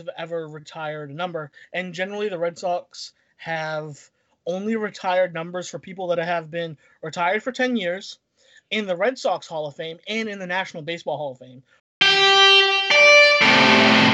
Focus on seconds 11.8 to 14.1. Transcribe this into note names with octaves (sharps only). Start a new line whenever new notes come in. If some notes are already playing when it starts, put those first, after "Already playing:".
G4
D5
A2 C3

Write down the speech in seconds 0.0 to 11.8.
have ever retired a number, and generally the Red Sox have only retired numbers for people that have been retired for ten years in the Red Sox Hall of Fame and in the National Baseball Hall of Fame.